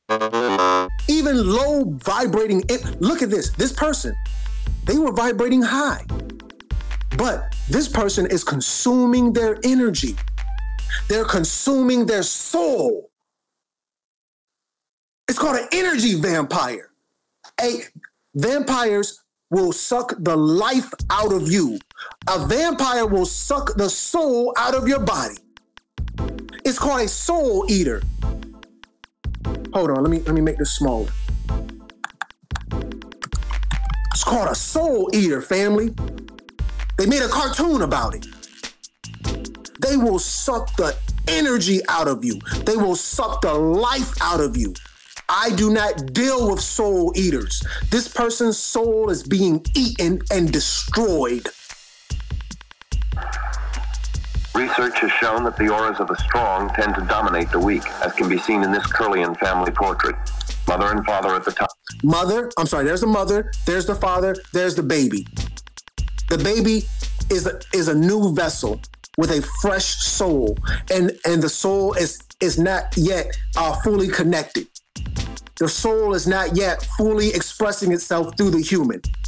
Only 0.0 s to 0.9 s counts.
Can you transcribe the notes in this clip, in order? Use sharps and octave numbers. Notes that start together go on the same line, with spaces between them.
A2
A2
A#2
B2
G2
F#2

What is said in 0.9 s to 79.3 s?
even low vibrating. It, look at this. This person, they were vibrating high. But this person is consuming their energy. They're consuming their soul. It's called an energy vampire. A vampires will suck the life out of you. A vampire will suck the soul out of your body. It's called a soul eater. Hold on, let me let me make this smaller. It's called a soul eater, family. They made a cartoon about it. They will suck the energy out of you. They will suck the life out of you. I do not deal with soul eaters. This person's soul is being eaten and destroyed. Research has shown that the auras of the strong tend to dominate the weak, as can be seen in this Kirlian family portrait. Mother and father at the top. Mother, I'm sorry, there's the mother, there's the father, there's the baby. The baby is a, is a new vessel with a fresh soul, and and the soul is is not yet uh, fully connected. The soul is not yet fully expressing itself through the human.